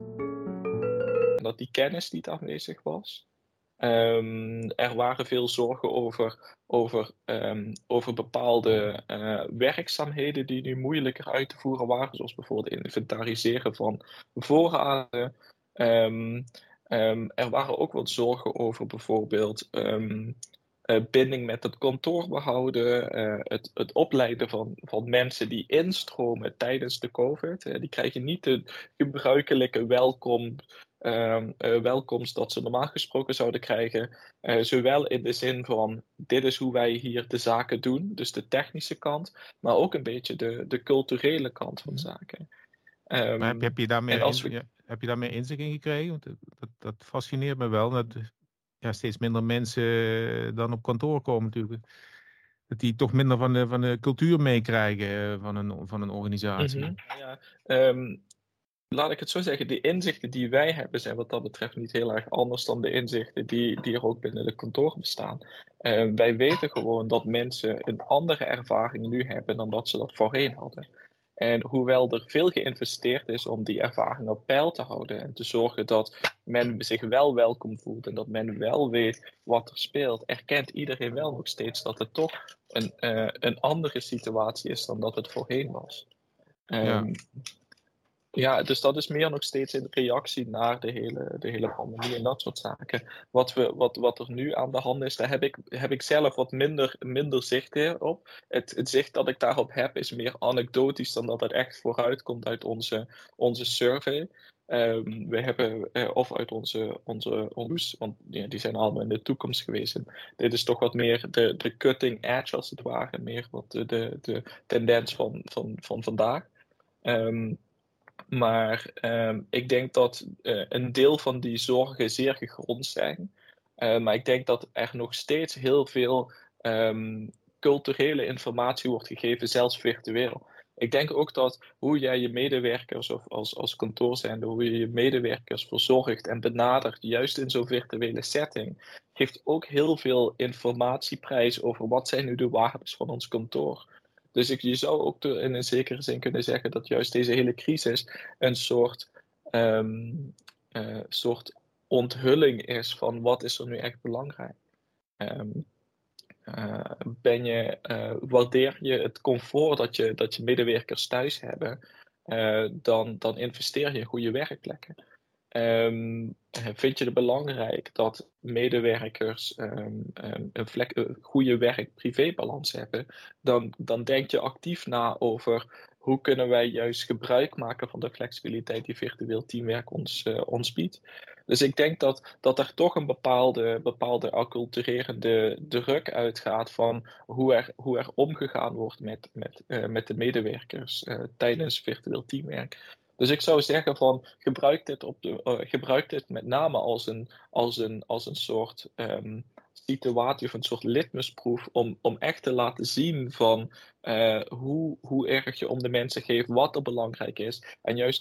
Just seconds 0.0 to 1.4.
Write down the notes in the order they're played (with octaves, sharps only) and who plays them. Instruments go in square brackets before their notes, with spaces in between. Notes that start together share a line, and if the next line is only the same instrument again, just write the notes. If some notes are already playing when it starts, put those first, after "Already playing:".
Already playing: [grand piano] A#2 F#3 A3
[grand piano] C#4 [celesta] G#4
[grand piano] F#3
[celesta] A4
[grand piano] A#2
[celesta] B4
[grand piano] A3 [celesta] C5
[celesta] B4
A#4
B4